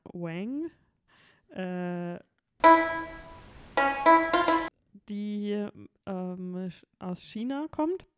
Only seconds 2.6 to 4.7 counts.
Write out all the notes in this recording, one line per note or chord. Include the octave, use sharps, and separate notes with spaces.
E4
C#4
E4
F4
E4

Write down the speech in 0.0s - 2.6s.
Wang, äh,